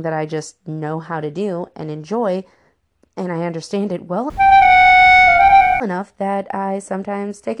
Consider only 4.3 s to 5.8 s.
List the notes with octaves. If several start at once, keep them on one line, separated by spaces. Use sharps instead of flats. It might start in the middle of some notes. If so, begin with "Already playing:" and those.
G5
G5
F#5
F5
G5
G5
F#5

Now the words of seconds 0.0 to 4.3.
that I just know how to do and enjoy and I understand it well